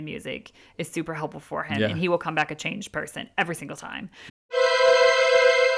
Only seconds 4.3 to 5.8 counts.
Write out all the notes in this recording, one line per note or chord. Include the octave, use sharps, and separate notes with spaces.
B4 C5 E5 G6 C7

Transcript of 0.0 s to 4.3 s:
music is super helpful for him, Yeah. and he will come back a changed person every single time.